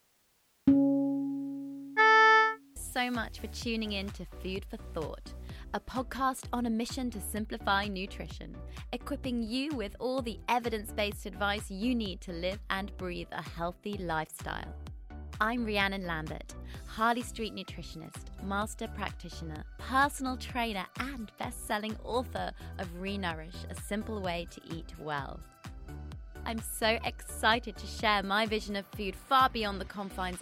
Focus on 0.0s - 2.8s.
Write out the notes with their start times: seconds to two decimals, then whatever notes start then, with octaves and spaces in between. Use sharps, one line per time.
0.68 C#4
1.98 A4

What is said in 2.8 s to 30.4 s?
so much for tuning in to Food for Thought, a podcast on a mission to simplify nutrition, equipping you with all the evidence based advice you need to live and breathe a healthy lifestyle. I'm Rhiannon Lambert, Harley Street nutritionist, master practitioner, personal trainer, and best selling author of Renourish A Simple Way to Eat Well. I'm so excited to share my vision of food far beyond the confines